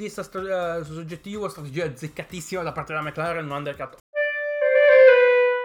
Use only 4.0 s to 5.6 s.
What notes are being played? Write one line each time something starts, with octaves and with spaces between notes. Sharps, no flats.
D5
C5
D5
C5
B4